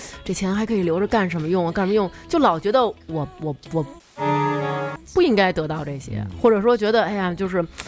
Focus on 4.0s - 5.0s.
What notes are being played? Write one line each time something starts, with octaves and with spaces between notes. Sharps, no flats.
D3 F3 D4 G#4 A#5
D#3 C#4 F#5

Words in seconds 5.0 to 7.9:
不应该得到这些，或者说觉得哎呀，就是